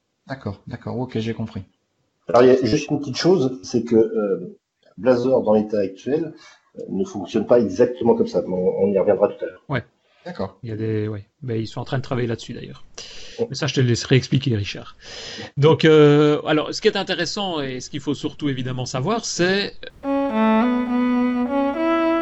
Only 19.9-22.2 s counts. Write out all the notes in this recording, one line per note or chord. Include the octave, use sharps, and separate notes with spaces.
C#4
A3
B3
B3
C#4
E4